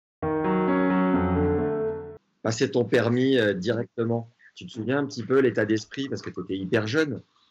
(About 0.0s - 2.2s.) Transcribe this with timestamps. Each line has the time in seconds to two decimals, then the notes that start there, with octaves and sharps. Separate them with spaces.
0.22 D#3
0.44 F#3
0.67 C#4
0.90 F#3
1.13 F2
1.35 D3
1.58 A3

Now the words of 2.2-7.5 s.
passé ton permis euh, directement. Tu te souviens un petit peu l'état d'esprit parce que tu étais hyper jeune.